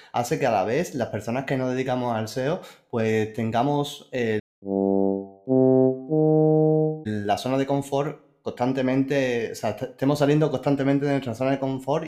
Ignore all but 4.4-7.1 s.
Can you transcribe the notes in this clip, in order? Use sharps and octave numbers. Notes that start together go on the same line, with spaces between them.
G2
C3
D#3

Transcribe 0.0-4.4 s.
hace que a la vez las personas que nos dedicamos al SEO pues tengamos eh,